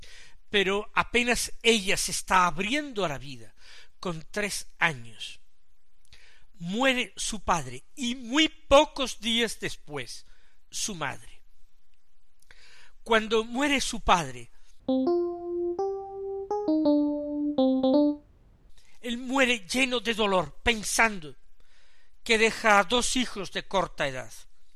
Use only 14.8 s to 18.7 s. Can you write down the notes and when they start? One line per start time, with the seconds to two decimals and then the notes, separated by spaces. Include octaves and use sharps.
14.89 C4
15.07 F4
15.79 G4
16.51 G#4
16.68 D#4
16.85 D4
17.58 C4
17.83 C4
17.94 D4